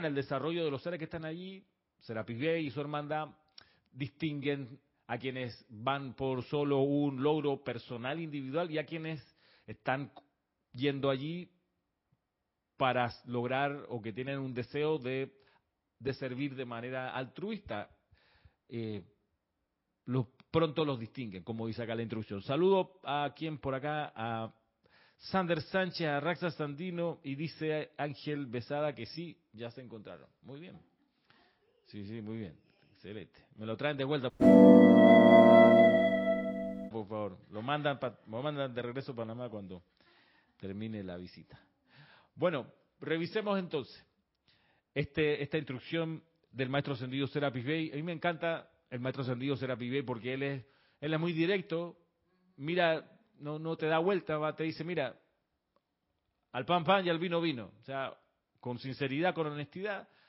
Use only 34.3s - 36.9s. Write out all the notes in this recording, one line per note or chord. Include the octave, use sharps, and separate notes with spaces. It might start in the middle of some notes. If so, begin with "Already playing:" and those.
A#2 G3 B3 D4 E5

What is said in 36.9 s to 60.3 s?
por favor. Lo mandan, lo mandan de regreso a Panamá cuando termine la visita. Bueno, revisemos entonces este, esta instrucción del maestro ascendido Serapis Bey. A mí me encanta el maestro ascendido Serapis Bey porque él es, él es muy directo. Mira, no, no te da vuelta, va, te dice, mira, al pan pan y al vino vino. O sea, con sinceridad, con honestidad,